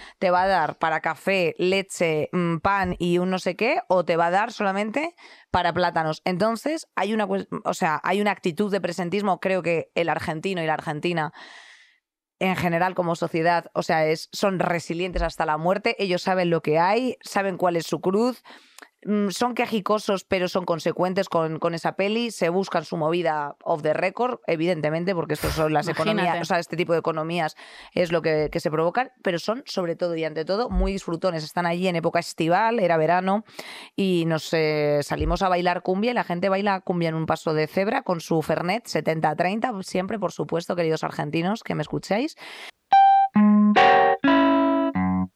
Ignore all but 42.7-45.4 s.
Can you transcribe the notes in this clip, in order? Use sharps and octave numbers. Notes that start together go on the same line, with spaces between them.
G5
G#3
G4 A#4 C#5 F#5 G5
C#4 E4
F#2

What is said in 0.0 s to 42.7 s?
te va a dar para café, leche, mm, pan y un no sé qué, o te va a dar solamente para plátanos. Entonces, hay una, o sea, hay una actitud de presentismo, creo que el argentino y la argentina en general como sociedad, o sea, es, son resilientes hasta la muerte, ellos saben lo que hay, saben cuál es su cruz, son quejicosos pero son consecuentes con, con esa peli, se buscan su movida off the record, evidentemente, porque estos son las Imagínate. economías, o sea, este tipo de economías es lo que, que se provocan, pero son sobre todo y ante todo muy disfrutones, están allí en época estival, era verano, y nos eh, salimos a bailar cumbia y la gente baila cumbia en un paso de cebra con su Fernet 70-30, siempre, por supuesto, queridos argentinos que me escucháis.